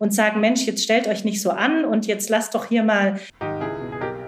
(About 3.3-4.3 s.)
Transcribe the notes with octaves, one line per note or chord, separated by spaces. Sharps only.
G#2 D#3 D#4 G4
C#2 E4 G#4
B2
G#4
B1 G4 A#4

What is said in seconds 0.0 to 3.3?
und sagen, Mensch, jetzt stellt euch nicht so an und jetzt lasst doch hier mal